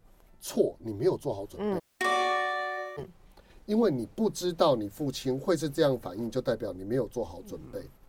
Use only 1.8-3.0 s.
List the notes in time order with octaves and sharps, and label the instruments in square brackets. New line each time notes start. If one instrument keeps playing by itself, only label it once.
[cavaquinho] F#4 D5